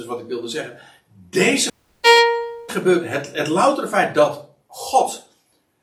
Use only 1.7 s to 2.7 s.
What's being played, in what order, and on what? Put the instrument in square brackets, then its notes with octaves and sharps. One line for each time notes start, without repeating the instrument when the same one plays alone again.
[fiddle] A#4